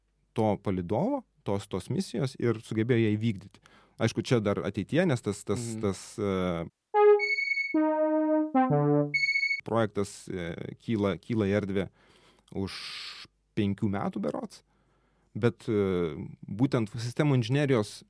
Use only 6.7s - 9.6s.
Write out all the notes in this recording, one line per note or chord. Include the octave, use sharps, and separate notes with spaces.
G#4
C#7
D#4
C4
D3
C#7